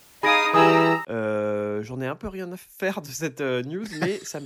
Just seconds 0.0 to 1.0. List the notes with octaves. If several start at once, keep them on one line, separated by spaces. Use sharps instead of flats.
D#4 G#4 F5 B5 D#6 A#6 D7
E3 G3 G#4 G#5 A#5 D#6 E6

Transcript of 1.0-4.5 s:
Euh, J'en ai un peu rien à faire de cette euh, news, mais ça me